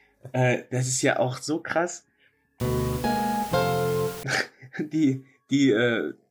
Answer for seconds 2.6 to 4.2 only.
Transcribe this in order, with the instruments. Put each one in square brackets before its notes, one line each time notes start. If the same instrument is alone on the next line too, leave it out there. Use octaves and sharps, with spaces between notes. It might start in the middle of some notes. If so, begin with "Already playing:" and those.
[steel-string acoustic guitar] D2 B2
G#3 A#3 G#5
F2 C3 A4 C5 F5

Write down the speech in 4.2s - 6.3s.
die, die, äh,